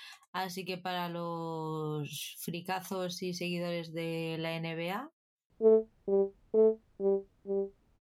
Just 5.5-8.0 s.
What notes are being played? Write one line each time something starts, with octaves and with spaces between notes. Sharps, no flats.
A3
G3
A3
G3
G3